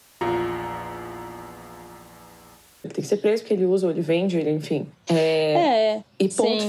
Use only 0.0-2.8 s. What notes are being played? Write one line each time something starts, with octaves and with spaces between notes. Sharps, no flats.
A#1 E2 F4 A#5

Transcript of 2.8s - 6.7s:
Ele tem que ser preso porque ele usa ou ele vende, ele, enfim. É, é e ponto sim.